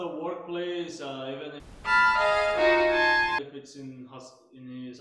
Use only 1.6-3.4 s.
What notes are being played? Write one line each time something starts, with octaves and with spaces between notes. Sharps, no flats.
A5 B5 F6
G#4 D#5 F5
D#4 F4 F#4
G#5 A5 C6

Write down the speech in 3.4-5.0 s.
if it's in his, in his